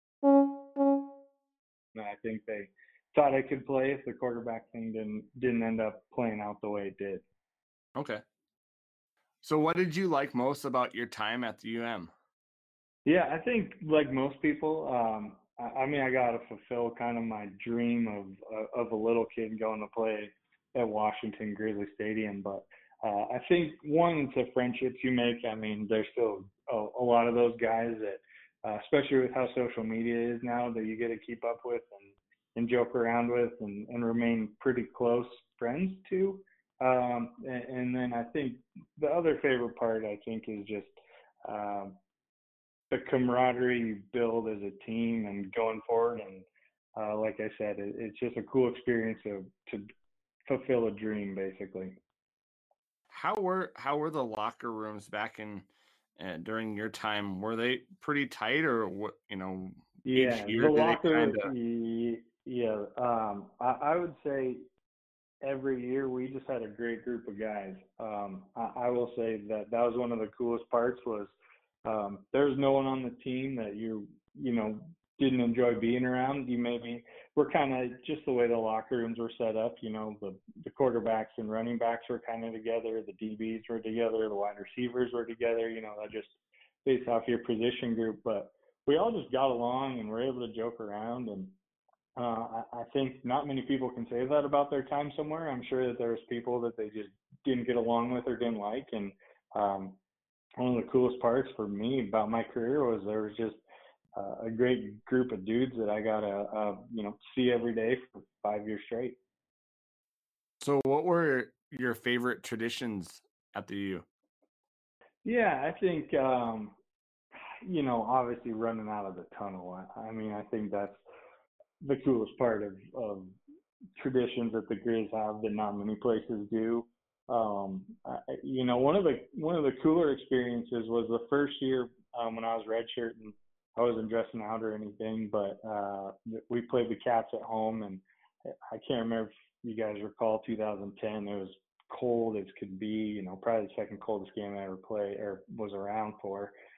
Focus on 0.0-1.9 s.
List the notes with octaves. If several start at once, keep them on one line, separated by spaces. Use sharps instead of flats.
C#4
C#4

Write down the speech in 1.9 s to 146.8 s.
that I think they thought I could play if the quarterback thing didn't didn't end up playing out the way it did. Okay. So what did you like most about your time at the UM? Yeah, I think like most people, um, I, mean, I got to fulfill kind of my dream of of a little kid going to play at Washington Grizzly Stadium. But uh, I think one, it's the friendships you make. I mean, there's still a, a lot of those guys that, uh, especially with how social media is now, that you get to keep up with and and joke around with and, and remain pretty close friends to. Um, and, and, then I think the other favorite part I think is just um, the camaraderie you build as a team and going forward. And uh, like I said, it, it's just a cool experience to to fulfill a dream, basically. How were how were the locker rooms back in uh, during your time? Were they pretty tight, or what? You know, yeah, the locker. Kinda... Yeah, um, I, I, would say every year we just had a great group of guys. Um, I, I, will say that that was one of the coolest parts was um, there was no one on the team that you you know didn't enjoy being around. You maybe we're kind of just the way the locker rooms were set up. You know, the the quarterbacks and running backs were kind of together. The DBs were together. The wide receivers were together. You know, that just based off your position group. But we all just got along and were able to joke around. And uh, I, I think not many people can say that about their time somewhere. I'm sure that there's people that they just didn't get along with or didn't like. And um, one of the coolest parts for me about my career was there was just uh, a great group of dudes that I got to uh, you know see every day for five years straight. So, what were your favorite traditions at the U? Yeah, I think um, you know obviously running out of the tunnel. I, I mean, I think that's the coolest part of, of traditions that the Grizz have that not many places do. Um, I, you know, one of the one of the cooler experiences was the first year um, when I was redshirting I wasn't dressing out or anything, but uh, we played the Cats at home, and I can't remember if you guys recall 2010. It was cold as could be. You know, probably the second coldest game I ever played or was around for.